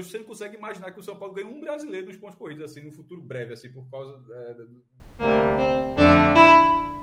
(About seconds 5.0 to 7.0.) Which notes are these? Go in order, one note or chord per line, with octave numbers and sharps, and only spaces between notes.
D2 C3 G3 A#3
C4
F2 D3 A3 D4
E4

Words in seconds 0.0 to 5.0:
Hoje você não consegue imaginar que o São Paulo ganha um brasileiro nos pontos corridos, assim, no futuro breve, assim, por causa é, do,